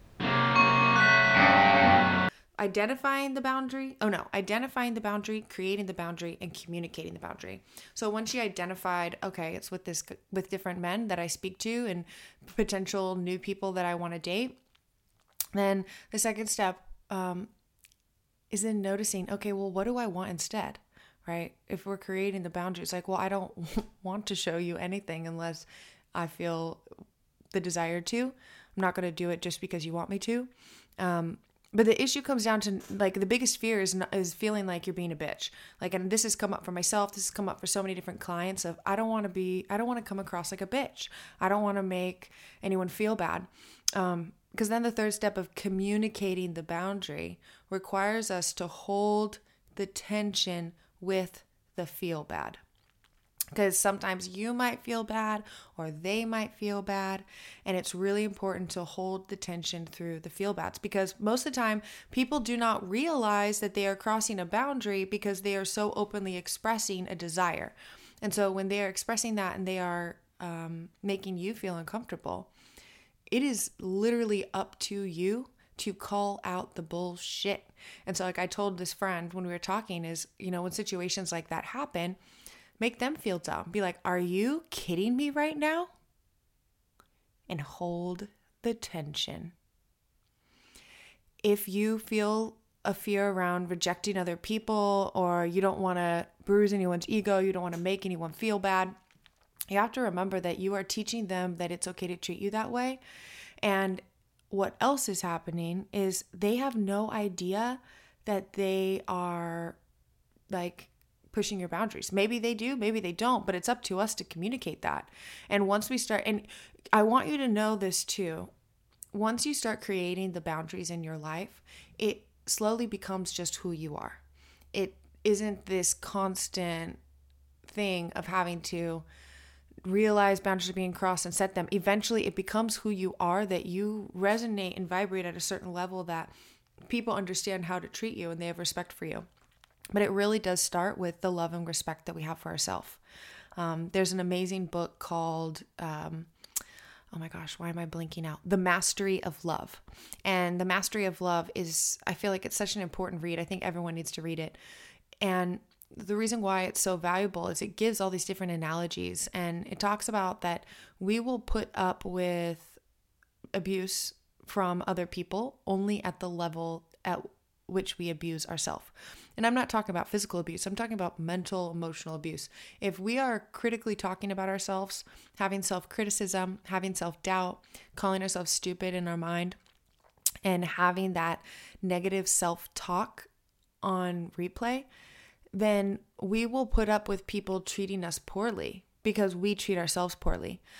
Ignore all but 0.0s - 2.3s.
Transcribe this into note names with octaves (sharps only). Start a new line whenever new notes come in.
C3 F#3 A#3
C3 C#6
F#3 A3 F#6 B6
G2 C#4
F#2 B2